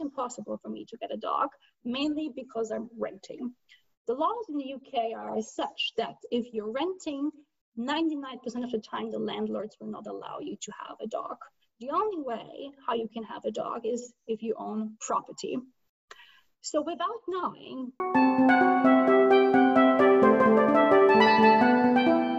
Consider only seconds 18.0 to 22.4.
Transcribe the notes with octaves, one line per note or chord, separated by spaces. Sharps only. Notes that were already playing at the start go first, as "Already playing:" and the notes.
Already playing: F#4
C4 A5
C4
F#5
F#4
C4 E5
G4 E5
G4 G5
C4 F#5
C4 E5
G4 D5
A3 C5
C5
A3
D5
D4
E5
G4 D5
A5
A3
B5
A5
A3 A5
B3 F#5
B3
G5
E4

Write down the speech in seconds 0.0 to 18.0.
impossible for me to get a dog, mainly because I'm renting. The laws in the UK are such that if you're renting, 99% of the time the landlords will not allow you to have a dog. The only way how you can have a dog is if you own property. So without knowing